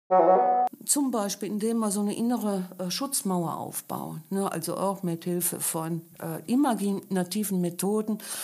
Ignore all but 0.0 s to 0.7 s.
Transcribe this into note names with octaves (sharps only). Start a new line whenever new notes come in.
F#3
E3
F#3
B3